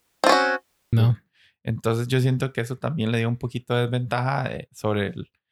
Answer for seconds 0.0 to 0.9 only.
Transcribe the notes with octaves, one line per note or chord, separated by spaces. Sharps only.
C4 C#4 F4 F#4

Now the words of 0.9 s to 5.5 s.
No. Entonces yo siento que eso también le dio un poquito de desventaja de- sobre el...